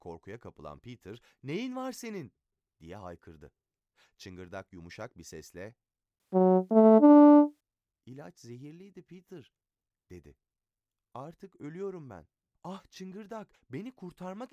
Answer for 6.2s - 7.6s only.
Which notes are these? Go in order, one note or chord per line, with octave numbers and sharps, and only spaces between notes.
F#3
A3
D4